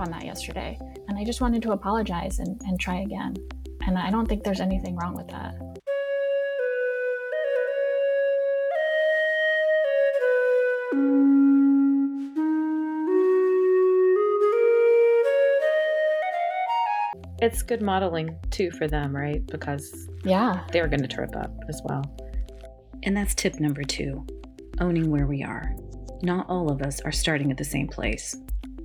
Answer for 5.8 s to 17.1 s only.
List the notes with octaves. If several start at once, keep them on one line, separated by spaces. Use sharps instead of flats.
C#5
B4
D#5
C#5
B4
C#5
F5
D#5
C#5
C#5
B4
C#4
D#4
F#4
G#4
G#4
A#4
C#5
D#5
F#5
F5
F#5
A#5
G#5